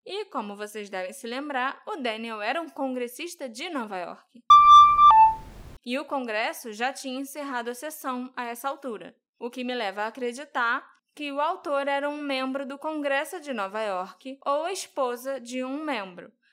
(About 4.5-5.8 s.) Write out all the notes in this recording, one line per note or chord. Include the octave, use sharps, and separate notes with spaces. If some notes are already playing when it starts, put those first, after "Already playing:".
Already playing: D6
D6
A5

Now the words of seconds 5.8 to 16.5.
E o Congresso já tinha encerrado a sessão a essa altura. o que me leva a acreditar que o autor era um membro do Congresso de Nova York ou a esposa de um membro,